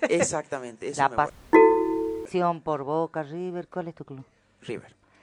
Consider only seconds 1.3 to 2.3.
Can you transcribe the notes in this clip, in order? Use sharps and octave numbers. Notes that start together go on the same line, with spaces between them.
E4 F#4 A4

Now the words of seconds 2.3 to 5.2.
pasión por Boca, River, ¿cuál es tu club? River.